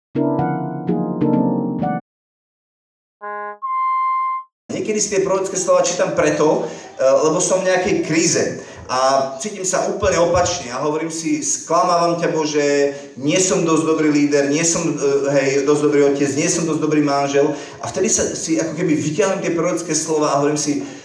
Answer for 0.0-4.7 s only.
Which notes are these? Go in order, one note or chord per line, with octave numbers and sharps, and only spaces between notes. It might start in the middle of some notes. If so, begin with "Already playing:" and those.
C#3 B3 C#4 D4 E4 A#4
D3 F3 F4 F5 F#5
F3 F#3 A#3 D#4 F4 G#4
C#3 A#3 D4 D#4 A4 A#4
F#3 A#3 C4 C#4
E3 G#3 A3 D5 F#5
G#3
C6